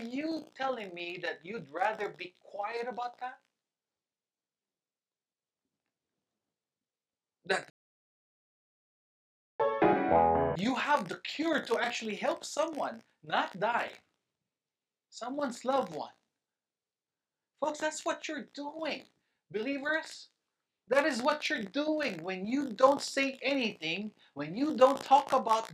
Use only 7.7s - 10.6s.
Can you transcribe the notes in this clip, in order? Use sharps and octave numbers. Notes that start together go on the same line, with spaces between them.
A4 C#5
E3 G3 D#4 F4 F#4 G#4
C#4
E2 G#3
C#2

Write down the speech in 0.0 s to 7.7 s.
you telling me that you'd rather be quiet about that? That